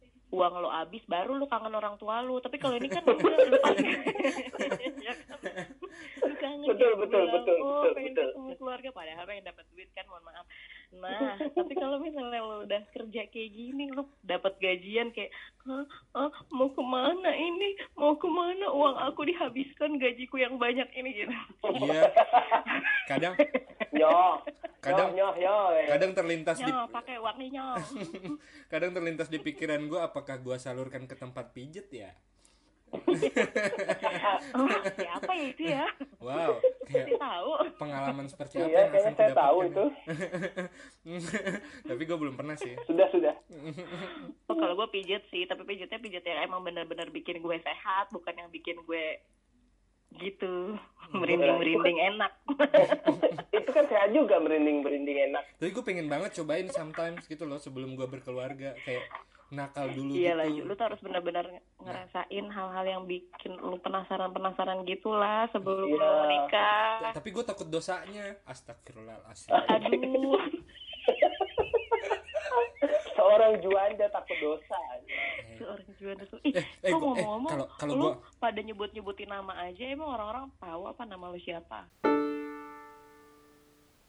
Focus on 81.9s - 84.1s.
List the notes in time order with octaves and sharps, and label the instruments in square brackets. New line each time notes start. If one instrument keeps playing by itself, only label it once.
[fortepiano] D4 A4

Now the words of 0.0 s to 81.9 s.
uang lo habis, baru lu kangen orang tua lu. Tapi kalau ini kan udah lu Ya kan? Lu kangen Betul, betul, bilang, betul, oh, betul, pengen betul. ketemu keluarga padahal pengen dapat duit kan mohon maaf. Nah tapi kalau misalnya lo udah kerja kayak gini lo dapat gajian kayak "Hah, ah, mau ke mana ini? Mau ke mana? Uang aku dihabiskan gajiku yang banyak ini gitu. Iya. Kadang Nyoh. Kadang- nyoh, nyoh, nyoh. kadang terlintas di nyong pakai uangnya kadang terlintas di pikiran gue apakah gue salurkan ke tempat pijet ya oh, siapa ya itu ya wow kayak tahu pengalaman seperti apa Iya, yang kayaknya akan saya tahu kudapatkan itu. ya? tapi gue belum pernah sih Sudah, sudah. oh, kalau gue pijet sih tapi pijetnya pijet yang emang benar-benar bikin gue sehat bukan yang bikin gue gitu merinding merinding enak Itu kan sehat juga merinding-merinding enak. tapi gue pengen banget cobain sometimes gitu loh sebelum gue berkeluarga kayak nakal dulu Iya lah, gitu lu tuh harus benar-benar ngerasain hal-hal yang bikin lu penasaran-penasaran gitulah sebelum Iya. lu menikah. tapi gue takut dosanya astagfirullahaladzim Aduh, Seorang juanda takut dosa. seorang juara tuh. Ih, Eh, eh, kok eh, ngomong-ngomong, kalau- kalau lu gua- pada nyebut-nyebutin nama aja, emang orang-orang tahu apa nama lu siapa?